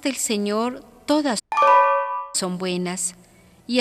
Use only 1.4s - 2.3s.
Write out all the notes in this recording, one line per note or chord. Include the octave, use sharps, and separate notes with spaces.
A5
D6
C#5
B5